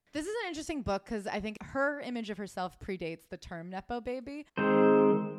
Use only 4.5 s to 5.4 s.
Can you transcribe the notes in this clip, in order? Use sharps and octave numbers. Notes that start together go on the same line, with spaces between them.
D#3 G#3 C4 C5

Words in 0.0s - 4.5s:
This is an interesting book because I think her image of herself predates the term Nepo baby.